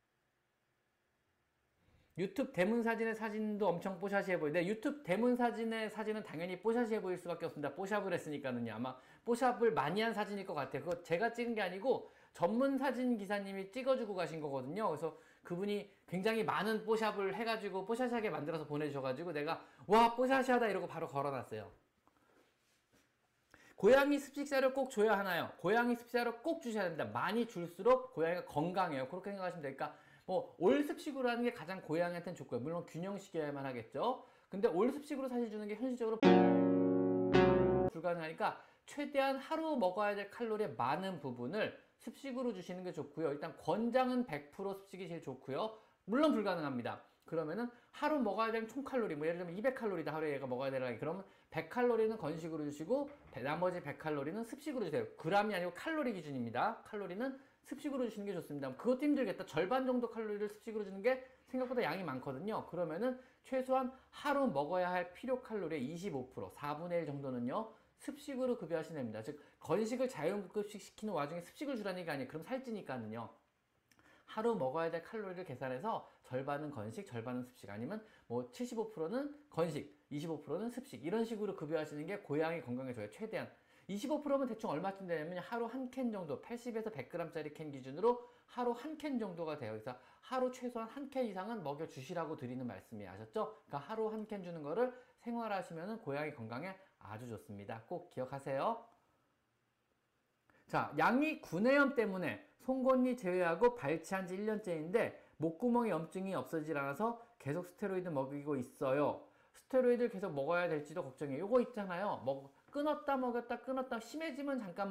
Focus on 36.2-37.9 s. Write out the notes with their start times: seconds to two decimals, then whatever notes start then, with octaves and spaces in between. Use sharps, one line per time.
36.23 A#2 F#3 C#4
37.32 C#2 C3 F#3